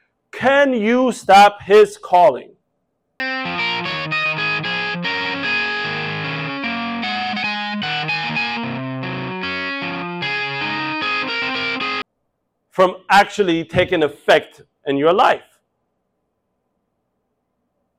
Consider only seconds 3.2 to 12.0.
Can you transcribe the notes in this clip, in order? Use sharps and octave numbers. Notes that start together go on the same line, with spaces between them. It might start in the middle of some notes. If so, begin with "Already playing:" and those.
Already playing: C4
F3
A#4
D#3 C#5
D#5
D#3
G#4
F3 G#4
C#4 A#4
A#3 G#4
D#3
C#4
A#3
G#3 F#5
F#5
G#3 G#5
D#3 F#5
G#5
A#3
G#5
C3
F#3
C#4
F3
C#3 G#4
D#4
C4 G#4
A#4
C4
A#4
C4 G#4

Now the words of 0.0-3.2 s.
can you stop His calling